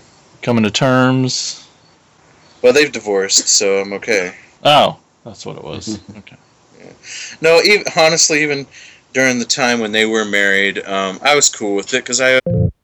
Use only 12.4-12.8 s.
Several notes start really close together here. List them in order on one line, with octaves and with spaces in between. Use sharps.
F3 A#2 D3 F#2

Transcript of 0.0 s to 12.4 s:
coming to terms. Well, they've divorced, so I'm okay. Oh, that's what it was. Okay. No, even, honestly, even during the time when they were married, um, I was cool with it because I